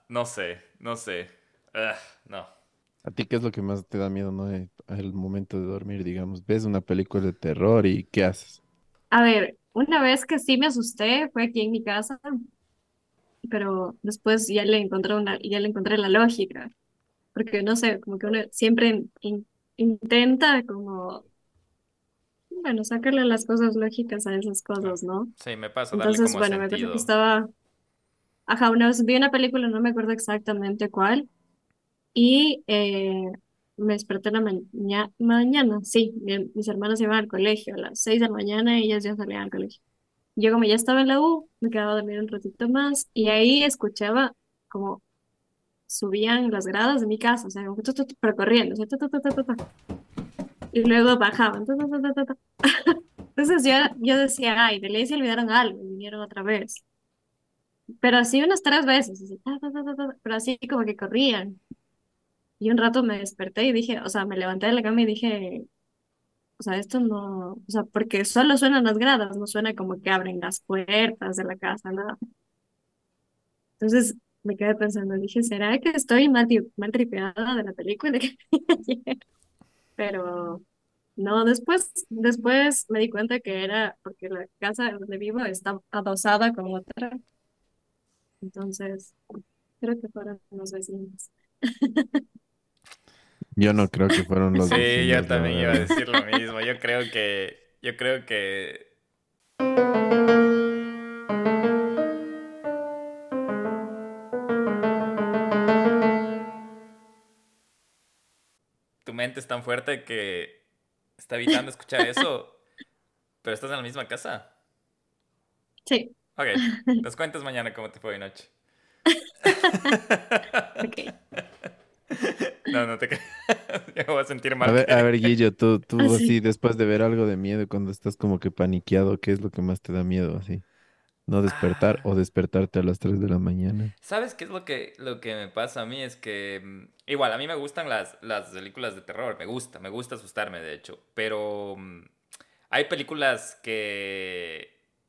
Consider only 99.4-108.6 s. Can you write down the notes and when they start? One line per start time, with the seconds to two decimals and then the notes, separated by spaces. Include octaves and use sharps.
99.60 C4
99.77 B3
99.94 A3
100.11 A#3
100.28 A#3
101.29 G#3
101.45 A3
101.63 A#3
101.97 D#4
102.64 D4
103.32 C4
103.48 G#3
103.65 A3
104.33 B3
104.49 A#3
104.67 G#3
104.83 A3
105.00 A3
105.17 G#3
105.33 A3
105.51 G#3
105.68 A3
105.85 A#3
106.02 A3